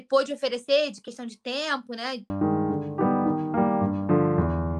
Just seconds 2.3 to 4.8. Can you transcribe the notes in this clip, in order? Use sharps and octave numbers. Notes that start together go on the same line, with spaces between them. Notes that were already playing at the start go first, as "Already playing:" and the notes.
Already playing: G2
D#3 G#3
D3
G3 B3 D#4 G4
D#3
G3 A#3
G2
D3 F3
E2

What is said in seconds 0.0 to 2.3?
pôde oferecer, de questão de tempo, né,